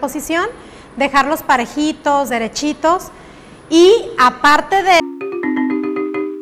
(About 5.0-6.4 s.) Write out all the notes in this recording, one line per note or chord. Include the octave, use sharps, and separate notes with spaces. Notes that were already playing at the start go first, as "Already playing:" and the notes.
Already playing: C#4 F4
G4
F4
C4 D#4
C4 D#4
D#4 G4
D#4 G4
D#4 G4
D#4 G4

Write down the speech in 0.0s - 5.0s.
posición, dejarlos parejitos, derechitos. Y aparte